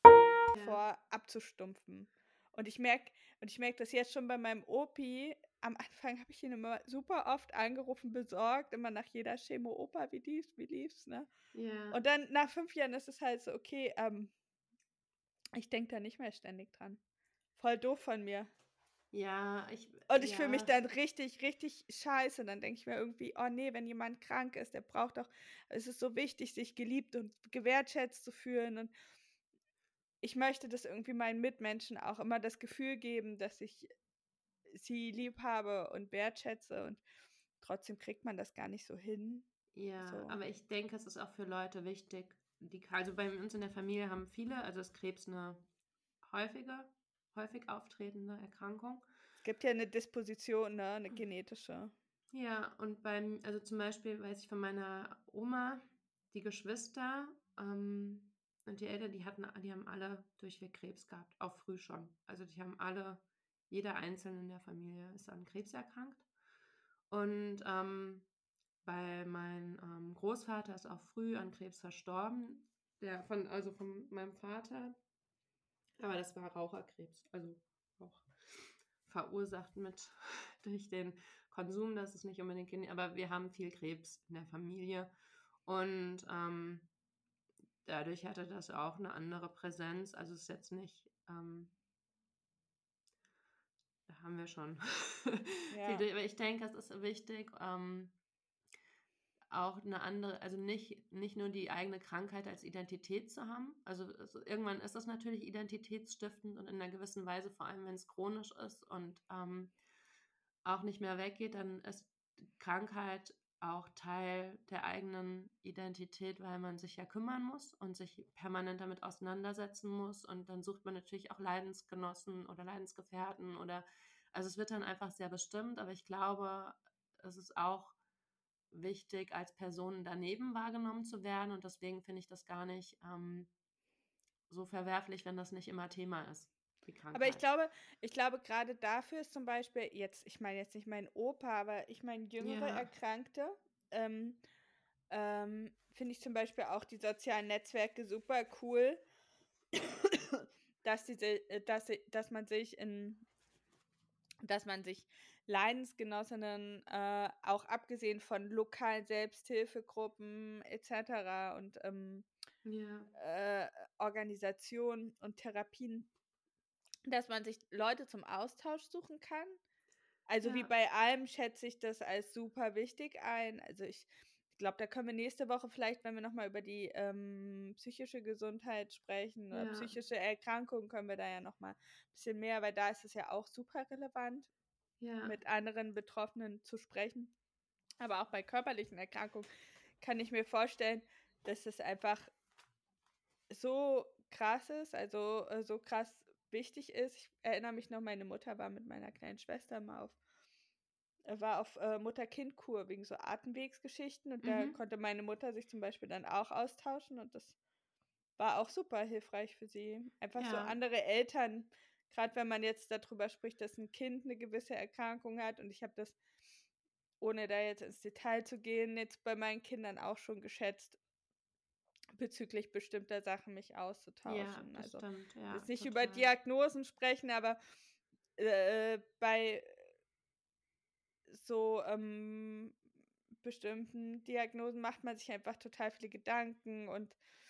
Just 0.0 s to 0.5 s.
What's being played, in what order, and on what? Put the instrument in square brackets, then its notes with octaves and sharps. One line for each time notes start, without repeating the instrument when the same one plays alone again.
[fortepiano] A#4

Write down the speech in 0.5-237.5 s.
davor, abzustumpfen. Und ich merke, und ich merke das jetzt schon bei meinem Opi. Am Anfang habe ich ihn immer super oft angerufen, besorgt, immer nach jeder Chemo, Opa, wie lief's, wie lief's, ne? Ja. Und dann nach fünf Jahren ist es halt so, okay, ähm, ich denke da nicht mehr ständig dran. Voll doof von mir. Ja, ich. Und ich ja. fühle mich dann richtig, richtig scheiße. Dann denke ich mir irgendwie, oh nee, wenn jemand krank ist, der braucht doch, es ist so wichtig, sich geliebt und gewertschätzt zu fühlen. Und ich möchte das irgendwie meinen Mitmenschen auch immer das Gefühl geben, dass ich sie lieb habe und wertschätze. Und trotzdem kriegt man das gar nicht so hin. Ja, so. aber ich denke, es ist auch für Leute wichtig, die, also bei uns in der Familie haben viele, also ist Krebs eine häufige häufig auftretende Erkrankung. Es gibt ja eine Disposition, ne? eine genetische. Ja, und beim, also zum Beispiel weiß ich von meiner Oma, die Geschwister ähm, und die Eltern, die hatten, die haben alle durchweg Krebs gehabt, auch früh schon. Also die haben alle, jeder Einzelne in der Familie ist an Krebs erkrankt. Und ähm, bei meinem ähm, Großvater ist auch früh an Krebs verstorben. Der von, also von meinem Vater, aber das war Raucherkrebs, also auch verursacht mit durch den Konsum, das ist nicht unbedingt, aber wir haben viel Krebs in der Familie und ähm, dadurch hatte das auch eine andere Präsenz. Also es ist jetzt nicht, ähm, da haben wir schon ja. viel, aber ich denke, es ist wichtig, ähm, auch eine andere, also nicht, nicht nur die eigene Krankheit als Identität zu haben. Also, also irgendwann ist das natürlich identitätsstiftend und in einer gewissen Weise, vor allem wenn es chronisch ist und ähm, auch nicht mehr weggeht, dann ist Krankheit auch Teil der eigenen Identität, weil man sich ja kümmern muss und sich permanent damit auseinandersetzen muss. Und dann sucht man natürlich auch Leidensgenossen oder Leidensgefährten oder also es wird dann einfach sehr bestimmt, aber ich glaube, es ist auch wichtig, als Person daneben wahrgenommen zu werden. Und deswegen finde ich das gar nicht ähm, so verwerflich, wenn das nicht immer Thema ist. Aber ich glaube, ich glaube, gerade dafür ist zum Beispiel, jetzt, ich meine jetzt nicht mein Opa, aber ich meine jüngere ja. Erkrankte, ähm, ähm, finde ich zum Beispiel auch die sozialen Netzwerke super cool, dass, diese, äh, dass, dass man sich in dass man sich Leidensgenossinnen, äh, auch abgesehen von lokalen Selbsthilfegruppen etc. und ähm, ja. äh, Organisationen und Therapien, dass man sich Leute zum Austausch suchen kann. Also ja. wie bei allem schätze ich das als super wichtig ein. Also ich glaube, da können wir nächste Woche vielleicht, wenn wir nochmal über die ähm, psychische Gesundheit sprechen oder ja. psychische Erkrankungen, können wir da ja nochmal ein bisschen mehr, weil da ist es ja auch super relevant, ja. mit anderen Betroffenen zu sprechen. Aber auch bei körperlichen Erkrankungen kann ich mir vorstellen, dass es einfach so krass ist, also äh, so krass wichtig ist. Ich erinnere mich noch, meine Mutter war mit meiner kleinen Schwester mal auf war auf äh, Mutter-Kind-Kur wegen so Atemwegsgeschichten und mhm. da konnte meine Mutter sich zum Beispiel dann auch austauschen und das war auch super hilfreich für sie. Einfach ja. so andere Eltern, gerade wenn man jetzt darüber spricht, dass ein Kind eine gewisse Erkrankung hat und ich habe das, ohne da jetzt ins Detail zu gehen, jetzt bei meinen Kindern auch schon geschätzt, bezüglich bestimmter Sachen mich auszutauschen. Ja, also stimmt. Ja, jetzt nicht total. über Diagnosen sprechen, aber äh, bei so ähm, bestimmten Diagnosen macht man sich einfach total viele Gedanken und